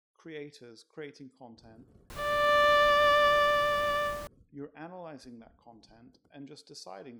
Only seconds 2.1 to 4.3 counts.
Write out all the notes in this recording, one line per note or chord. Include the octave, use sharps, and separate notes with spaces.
D5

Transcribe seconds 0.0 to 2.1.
creators creating content,